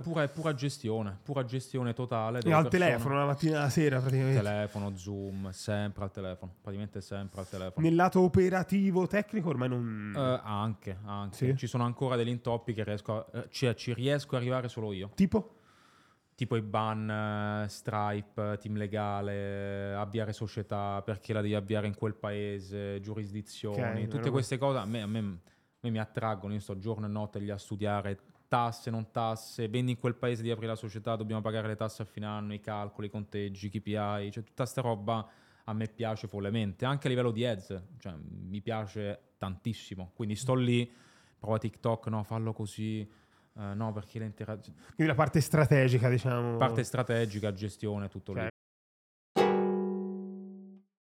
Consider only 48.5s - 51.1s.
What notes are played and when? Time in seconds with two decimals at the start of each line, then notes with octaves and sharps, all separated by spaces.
49.36 G3 F#4 G#4 A#4 B4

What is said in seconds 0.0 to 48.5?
pura, è pura gestione, pura gestione totale. E al persone. telefono, la mattina e la sera praticamente. Telefono, Zoom, sempre al telefono, praticamente sempre al telefono. Nel lato operativo tecnico ormai non... Eh, anche, anche. Sì. Ci sono ancora degli intoppi che riesco a, eh, cioè, ci riesco a arrivare solo io. Tipo? Tipo i ban, eh, Stripe, team legale, avviare società perché la devi avviare in quel paese, giurisdizioni, Ok, tutte queste cose a me, a me- a me mi attraggono. Io sto giorno e notte lì a studiare tasse, non tasse, vendi in quel paese di aprire la società, dobbiamo pagare le tasse a fine anno, i calcoli, i conteggi, i KPI, cioè tutta sta roba a me piace follemente, anche a livello di ads, cioè mi piace tantissimo. Quindi sto lì, prova TikTok, no, fallo così, Eh, no, perché le interazioni... Quindi la parte strategica, diciamo. Parte strategica, gestione, tutto Ok, lì.